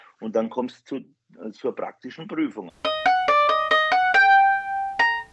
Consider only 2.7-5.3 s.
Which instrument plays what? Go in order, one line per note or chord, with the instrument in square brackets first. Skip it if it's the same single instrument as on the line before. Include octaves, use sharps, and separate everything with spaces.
[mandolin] D#5
F#5
D5
D#5
D#5
F#5
G5
A#5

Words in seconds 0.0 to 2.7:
und dann kommst du zu, zur praktischen Prüfung.